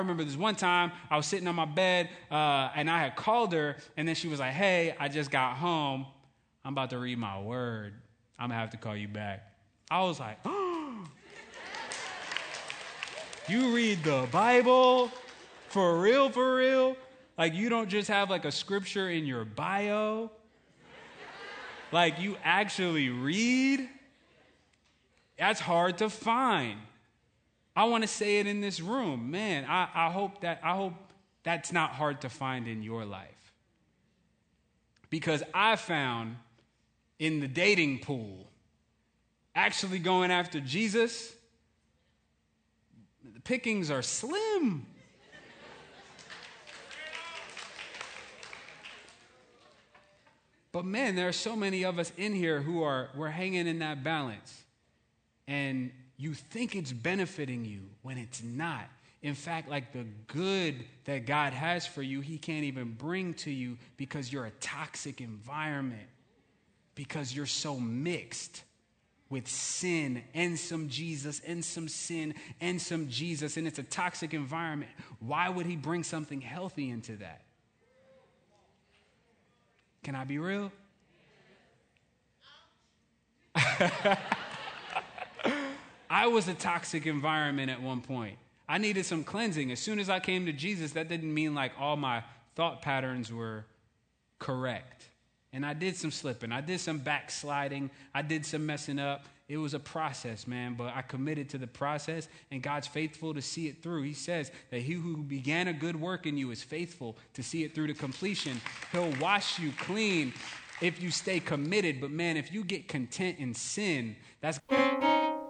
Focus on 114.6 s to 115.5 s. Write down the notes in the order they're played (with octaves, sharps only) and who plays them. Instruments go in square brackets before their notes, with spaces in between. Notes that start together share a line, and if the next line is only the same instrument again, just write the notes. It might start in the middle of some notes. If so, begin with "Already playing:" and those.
[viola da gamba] C4 [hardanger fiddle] C#4
[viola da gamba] C#4 [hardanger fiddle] D#4